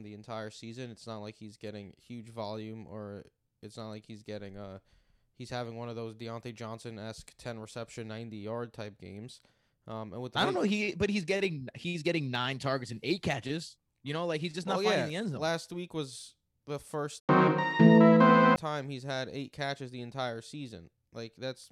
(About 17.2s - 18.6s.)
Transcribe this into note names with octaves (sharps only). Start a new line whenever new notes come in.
D#3 F#3 C4
A#5
E3 A3
E4
B3 C4 C5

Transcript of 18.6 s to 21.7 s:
time he's had eight catches the entire season. Like that's